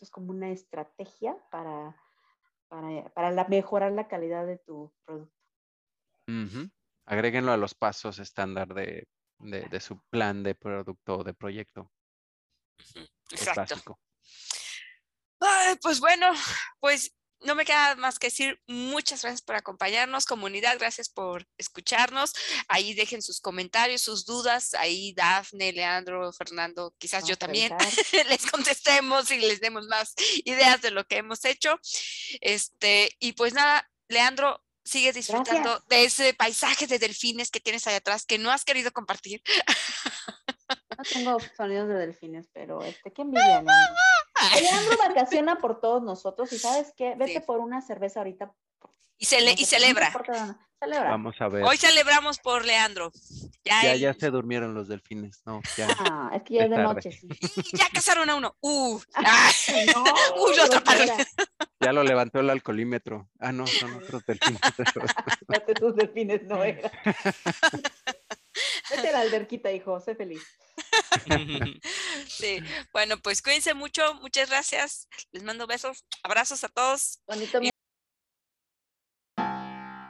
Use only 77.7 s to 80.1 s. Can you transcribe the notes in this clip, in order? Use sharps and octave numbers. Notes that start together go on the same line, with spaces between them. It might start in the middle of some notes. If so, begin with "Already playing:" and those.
C2 G#5 A5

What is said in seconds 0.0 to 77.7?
es como una estrategia para, para, mejorar la calidad de tu producto. Agréguenlo a los pasos estándar de, su plan de producto o de proyecto. Exacto. pues bueno, pues no me queda más que decir muchas gracias por acompañarnos, comunidad, gracias por escucharnos. Ahí dejen sus comentarios, sus dudas. Ahí Dafne, Leandro, Fernando, quizás yo también les contestemos y les demos más ideas de lo que hemos hecho. Este, y pues nada, Leandro, sigue disfrutando de ese paisaje de delfines que tienes ahí atrás que no has querido compartir. No tengo sonidos de delfines, pero este, qué envidia. Leandro vacaciona por todos nosotros y sabes qué, vete por una cerveza ahorita. Y, se y celebra. Vamos a ver. Hoy celebramos por Leandro. Ya, ya, se durmieron los delfines, no, ya. Ah, es que ya es de noche, sí. ya cazaron a uno. Uh, ah, no, uy, lo Ya lo levantó el alcoholímetro. Ah, no, son otros delfines. tus delfines no era. Vete a la alberquita, hijo, sé feliz. Sí, bueno, pues cuídense mucho, muchas gracias. Les mando besos, abrazos a todos y